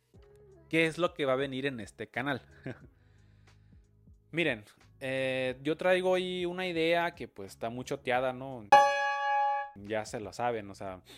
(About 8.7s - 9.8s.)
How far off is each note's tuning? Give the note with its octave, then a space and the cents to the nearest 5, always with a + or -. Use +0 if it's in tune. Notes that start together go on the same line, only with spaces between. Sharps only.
C#5 +40 G#5 +0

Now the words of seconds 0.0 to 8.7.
¿Qué es lo que va a venir en este canal? Miren, eh, yo traigo hoy una idea que pues está muy choteada, ¿no?